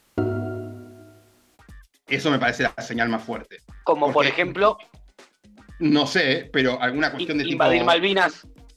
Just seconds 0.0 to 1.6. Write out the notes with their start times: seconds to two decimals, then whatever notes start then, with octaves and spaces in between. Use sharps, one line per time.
0.18 G#2 B3 D#4 F#4 E5 F6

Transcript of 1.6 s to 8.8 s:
Eso me parece la señal más fuerte. Como por ejemplo, No sé, pero alguna cuestión de tipo, invadir Malvinas.